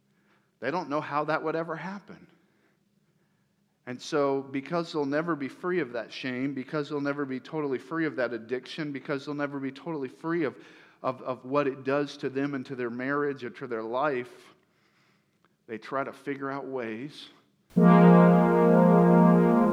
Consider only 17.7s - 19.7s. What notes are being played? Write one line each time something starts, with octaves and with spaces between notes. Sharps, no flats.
F3 G#3 A#3